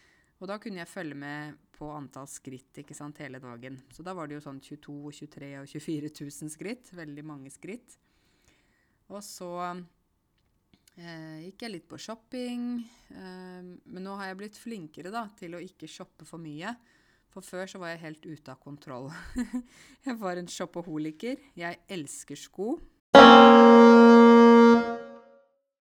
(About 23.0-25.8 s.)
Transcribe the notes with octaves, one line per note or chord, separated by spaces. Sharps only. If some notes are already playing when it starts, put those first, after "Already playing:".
A#3 C4 C#4